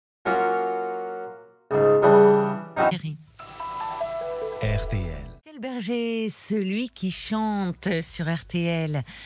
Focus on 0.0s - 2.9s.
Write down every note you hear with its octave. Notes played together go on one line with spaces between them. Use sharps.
F#3 A#3 C#4 F4
C#2 G#2
C#3 E3 G3 D4
E3 F#3 C4 C#4 D#4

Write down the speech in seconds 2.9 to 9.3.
Thierry. RTL. Berger, celui qui chante sur RTL.